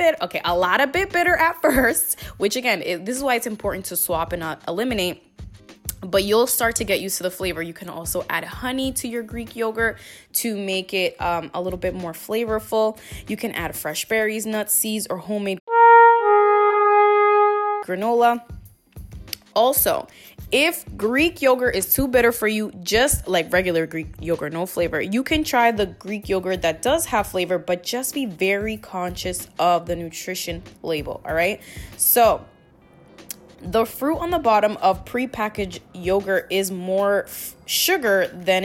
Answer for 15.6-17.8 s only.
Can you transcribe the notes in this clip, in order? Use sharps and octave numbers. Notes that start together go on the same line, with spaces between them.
A#4
G#4
G#4